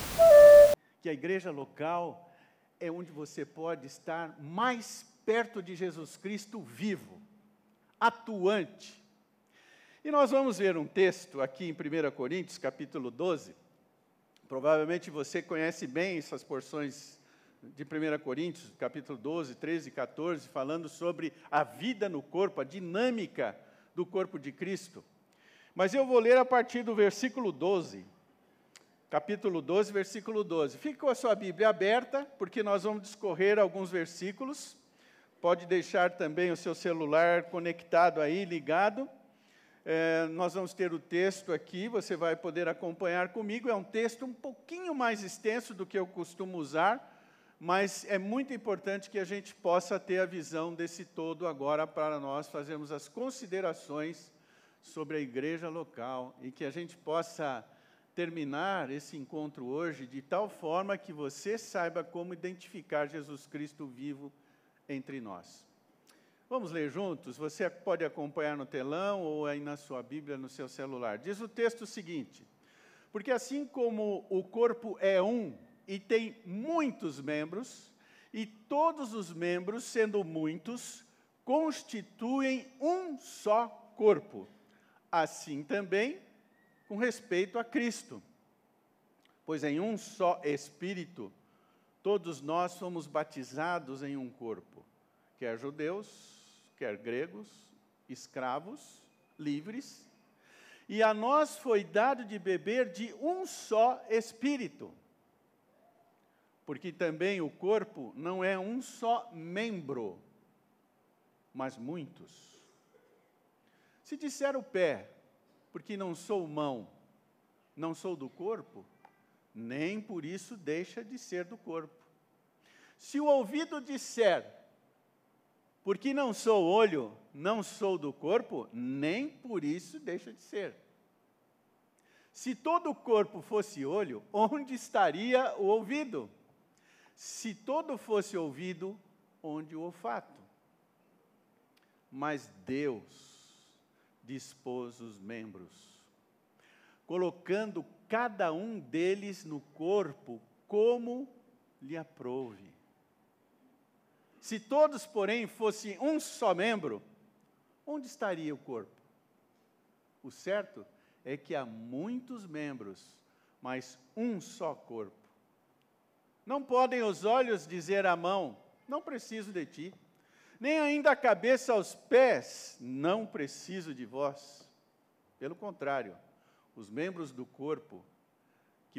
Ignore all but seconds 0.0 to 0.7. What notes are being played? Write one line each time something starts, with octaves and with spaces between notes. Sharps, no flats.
E5
D5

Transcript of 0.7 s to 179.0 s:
que a igreja local é onde você pode estar mais perto de Jesus Cristo vivo, atuante, e nós vamos ver um texto aqui em 1 Coríntios, capítulo 12. Provavelmente você conhece bem essas porções de 1 Coríntios, capítulo 12, 13 e 14, falando sobre a vida no corpo, a dinâmica do corpo de Cristo. Mas eu vou ler a partir do versículo 12. Capítulo 12, versículo 12. Fique com a sua Bíblia aberta, porque nós vamos discorrer alguns versículos. Pode deixar também o seu celular conectado aí, ligado. É, nós vamos ter o texto aqui, você vai poder acompanhar comigo. É um texto um pouquinho mais extenso do que eu costumo usar, mas é muito importante que a gente possa ter a visão desse todo agora para nós fazermos as considerações sobre a igreja local e que a gente possa terminar esse encontro hoje de tal forma que você saiba como identificar Jesus Cristo vivo entre nós. Vamos ler juntos? Você pode acompanhar no telão ou aí na sua Bíblia, no seu celular. Diz o texto seguinte: Porque assim como o corpo é um e tem muitos membros, e todos os membros, sendo muitos, constituem um só corpo. Assim também com respeito a Cristo. Pois em um só Espírito, todos nós somos batizados em um corpo, quer judeus, quer gregos, escravos, livres, e a nós foi dado de beber de um só espírito. porque também o corpo não é um só membro, mas muitos. Se disser o pé, porque não sou mão, não sou do corpo, nem por isso deixa de ser do corpo. Se o ouvido disser, porque não sou olho, não sou do corpo, nem por isso deixa de ser. Se todo o corpo fosse olho, onde estaria o ouvido? Se todo fosse ouvido, onde o olfato? Mas Deus dispôs os membros, colocando cada um deles no corpo como lhe aprouve. Se todos, porém, fossem um só membro, onde estaria o corpo? O certo é que há muitos membros, mas um só corpo. Não podem os olhos dizer à mão: Não preciso de ti, nem ainda a cabeça aos pés: Não preciso de vós. Pelo contrário, os membros do corpo, que